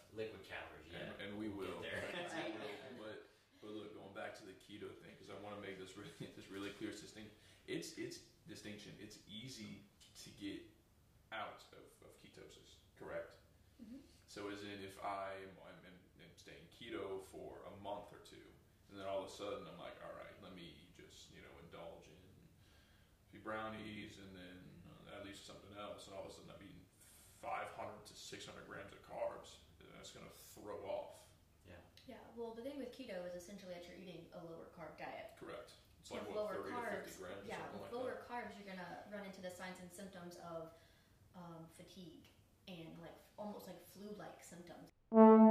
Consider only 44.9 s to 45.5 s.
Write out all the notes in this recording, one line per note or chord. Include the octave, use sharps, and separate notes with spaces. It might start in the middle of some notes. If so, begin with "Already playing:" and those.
A3